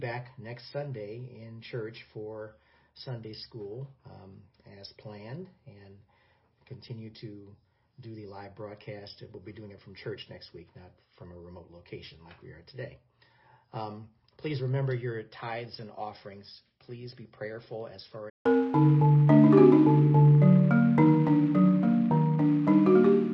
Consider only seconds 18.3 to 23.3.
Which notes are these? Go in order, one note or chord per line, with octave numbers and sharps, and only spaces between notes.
C4 A#4
D3 D#4
D3
A3 D4
D#4
G4
C4 F#4
D#4
D3
D3
F#3
A#3
D#3 D#4
D4
F#3
A#3
D#3
D4
G3 D#4
F#4
A#3
G4